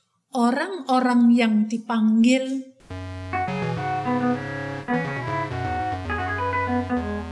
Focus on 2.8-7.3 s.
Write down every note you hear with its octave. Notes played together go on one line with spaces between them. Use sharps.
F#2
F#4
C#3 F#3 G#4
B2 E3
G#2 C#3 F#4
B3
B3
C#4
B3
E3 C#4
C#3 C#4
B2
E4
G#2 C#3
F#2 B2 F#4
E2 G#2
G#2
F#2
E2 G#4
F#2 F#4
G#4
B4
B4
B3
B3
E2 G#3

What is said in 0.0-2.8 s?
orang-orang yang dipanggil